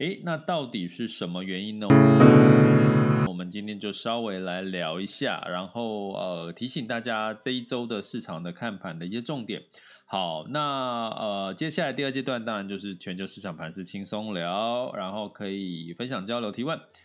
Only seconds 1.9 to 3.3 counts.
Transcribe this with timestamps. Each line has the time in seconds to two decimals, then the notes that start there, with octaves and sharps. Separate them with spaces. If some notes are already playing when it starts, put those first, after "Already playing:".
Already playing: A2 C#3
2.20 B2 D3